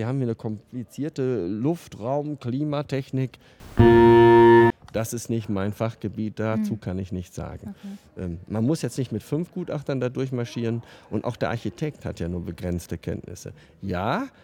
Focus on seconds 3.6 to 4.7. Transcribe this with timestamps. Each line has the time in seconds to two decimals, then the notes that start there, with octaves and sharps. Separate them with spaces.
3.79 A#2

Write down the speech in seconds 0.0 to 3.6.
haben hier eine komplizierte Luftraum, Klimatechnik